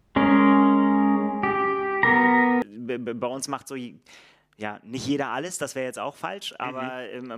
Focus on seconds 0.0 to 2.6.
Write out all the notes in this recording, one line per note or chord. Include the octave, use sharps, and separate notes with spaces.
G#3 C#4 A#4
G4
B3 A#4 A#5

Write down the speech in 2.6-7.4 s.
bei uns macht so ja, nicht jeder alles, das wäre jetzt auch falsch, aber mhm.